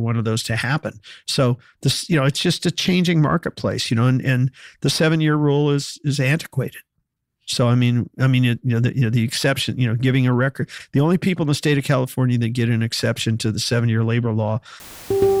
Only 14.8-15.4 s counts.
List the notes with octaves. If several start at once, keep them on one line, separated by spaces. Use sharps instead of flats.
G4
G4